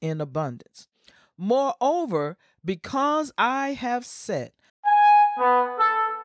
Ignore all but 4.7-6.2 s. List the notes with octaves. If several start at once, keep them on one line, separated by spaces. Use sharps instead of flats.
G#5
B3
A4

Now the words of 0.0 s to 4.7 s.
in abundance. Moreover, because I have set